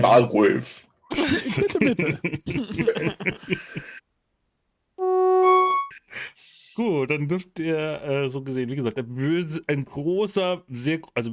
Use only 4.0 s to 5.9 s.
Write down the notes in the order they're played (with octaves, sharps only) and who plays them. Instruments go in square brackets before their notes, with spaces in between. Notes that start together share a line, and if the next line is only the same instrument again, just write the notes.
[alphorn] F#4
[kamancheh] C#6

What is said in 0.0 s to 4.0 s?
Walrolf. Bitte, bitte.